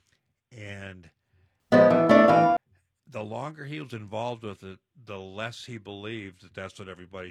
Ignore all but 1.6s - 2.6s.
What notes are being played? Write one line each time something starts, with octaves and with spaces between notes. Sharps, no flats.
F3 G#3 B3
E3
A3 D4
E3 F5